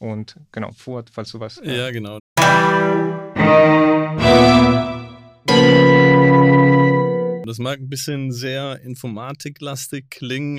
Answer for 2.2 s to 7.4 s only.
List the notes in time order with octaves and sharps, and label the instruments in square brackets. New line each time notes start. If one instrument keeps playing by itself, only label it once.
[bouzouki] E3 G3
[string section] D#3
D#2 A#2 B3 E5 D6
[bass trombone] C#3 [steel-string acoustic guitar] F3 A#3 B3 [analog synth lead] B5